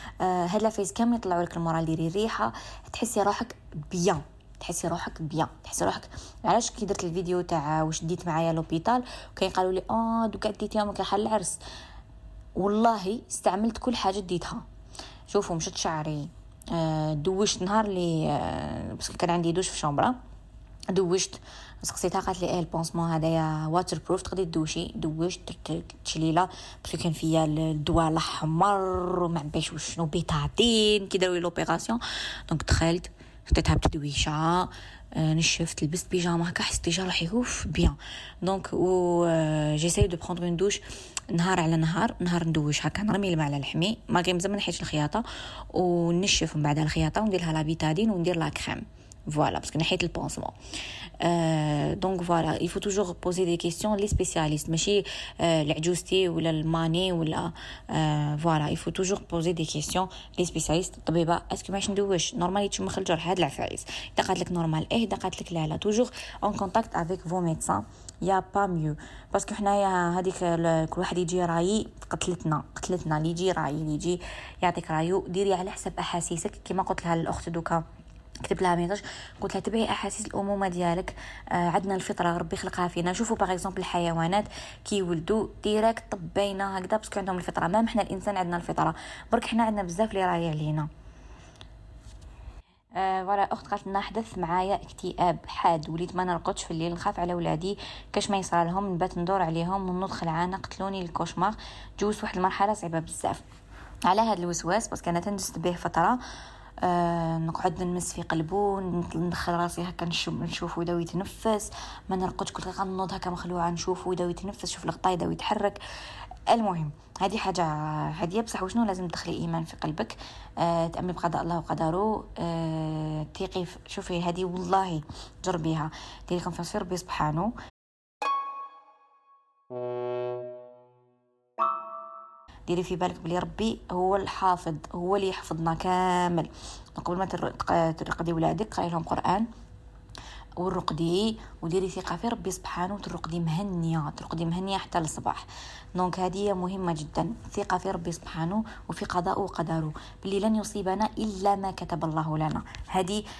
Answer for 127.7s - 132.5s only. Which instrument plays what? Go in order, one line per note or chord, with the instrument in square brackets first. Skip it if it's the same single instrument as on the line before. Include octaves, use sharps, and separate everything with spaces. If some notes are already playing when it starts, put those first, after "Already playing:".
[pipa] G#5 C#6
[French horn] B2
[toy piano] E5 A#5 C#6 D6 E6